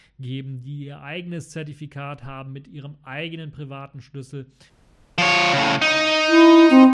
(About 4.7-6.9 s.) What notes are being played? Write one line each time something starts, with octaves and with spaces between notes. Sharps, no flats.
F3 C#5
A2 C#3
D#4
E4
C4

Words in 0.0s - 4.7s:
geben, die ihr eigenes Zertifikat haben mit ihrem eigenen privaten Schlüssel,